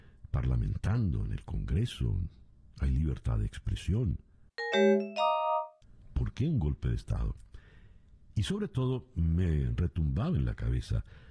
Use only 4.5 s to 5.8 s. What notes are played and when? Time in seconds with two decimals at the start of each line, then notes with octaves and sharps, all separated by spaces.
4.58 A#4 G#5
4.72 G#3 G4 C#5 E5
5.00 E5
5.16 D#5 F5 A#5 D6 D#6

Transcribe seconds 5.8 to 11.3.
¿Por qué un golpe de Estado? Y sobre todo me retumbaba en la cabeza